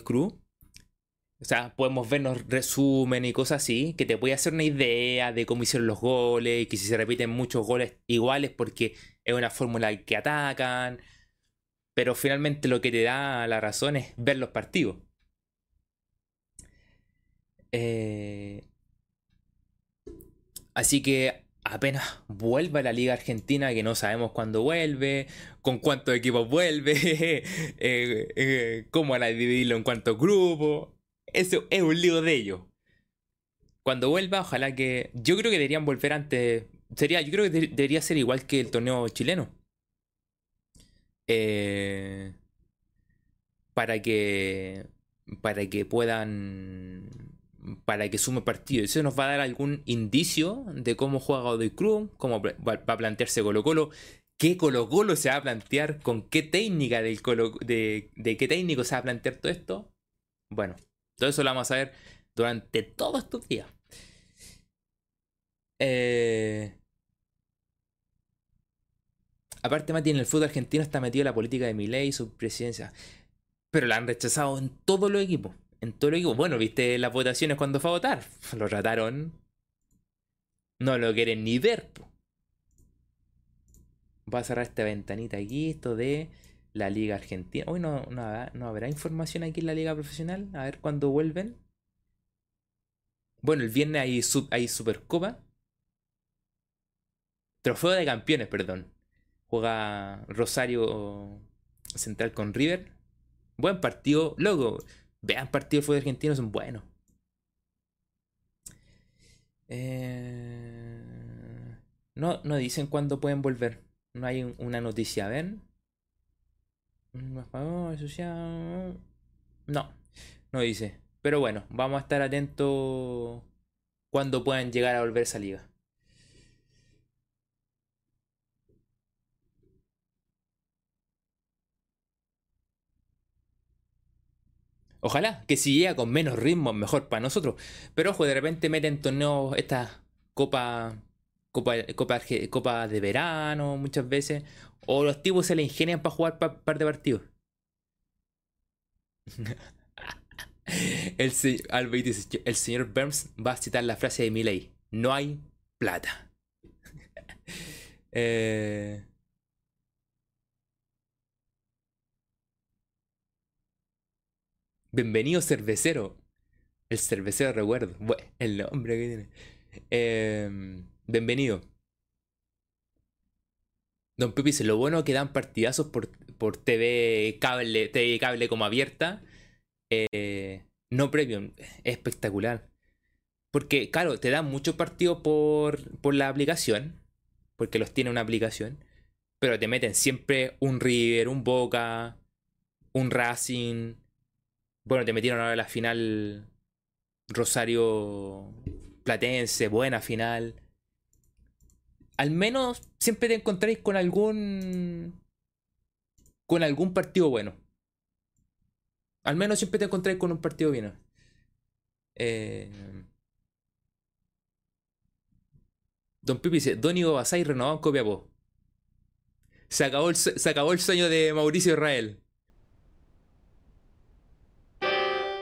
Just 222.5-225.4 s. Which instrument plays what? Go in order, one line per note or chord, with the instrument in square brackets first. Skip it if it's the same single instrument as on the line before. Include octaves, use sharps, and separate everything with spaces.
[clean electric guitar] F#4 C5 D5 [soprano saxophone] G4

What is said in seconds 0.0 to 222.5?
Cruz. O sea, podemos vernos resumen y cosas así, que te puede hacer una idea de cómo hicieron los goles, y que si se repiten muchos goles iguales porque es una fórmula que atacan. Pero finalmente lo que te da la razón es ver los partidos. Eh, así que apenas vuelva la Liga Argentina, que no sabemos cuándo vuelve, con cuántos equipos vuelve, eh, eh, cómo van a dividirlo en cuántos grupos. Eso es un lío de ellos. Cuando vuelva, ojalá que. Yo creo que deberían volver antes. Sería, yo creo que debería ser igual que el torneo chileno. para que. Para que puedan para que sume partido. Eso nos va a dar algún indicio de cómo juega Godoy Cruz, cómo va a plantearse Colo Colo, qué Colo Colo se va a plantear, con qué técnica del de, de qué técnico se va a plantear todo esto. Bueno, todo eso lo vamos a ver durante todos estos días. Eh... Aparte, Mati, en el fútbol argentino está metido la política de Milei y su presidencia. Pero la han rechazado en todos los equipos en todo lo equipo. Bueno, viste las votaciones cuando fue a votar. Lo trataron. No lo quieren ni ver. Voy a cerrar esta ventanita aquí. Esto de la Liga Argentina. Hoy no, no, habrá información aquí en la Liga Profesional. A ver cuándo vuelven. Bueno, el viernes hay, hay Supercopa. Trofeo de campeones, perdón. Juega Rosario Central con River. Buen partido. Luego, Vean partidos de fútbol argentino, son buenos. Eh, no, no dicen cuándo pueden volver. No hay una noticia, ¿ven? No, no dice. Pero bueno, vamos a estar atentos cuando puedan llegar a volver esa liga. Ojalá que si llega con menos ritmo, mejor para nosotros. Pero ojo, de repente meten torneos, estas copa, copa, copa, copa de verano muchas veces. O los tipos se le ingenian para jugar un par de partidos. el, el señor Burns va a citar la frase de Milley. No hay plata. eh... Bienvenido cervecero. El cervecero recuerdo. Bueno, el nombre que tiene. Em, bienvenido. Don Pepe dice, lo bueno que dan partidazos por, por TV cable, TV cable como abierta. Eh, no premium. espectacular. Porque, claro, te dan muchos partidos por, por la aplicación. Porque los tiene una aplicación. Pero te meten siempre un River, un Boca, un Racing bueno, te metieron ahora la final Rosario Platense, buena final. Al menos siempre te encontráis con algún. con algún partido bueno. Al menos siempre te encontráis con un partido bueno. Eh, Don Pipi dice: Don Ivo Basay renovado en Copiapó. Se acabó, se acabó el sueño de Mauricio Israel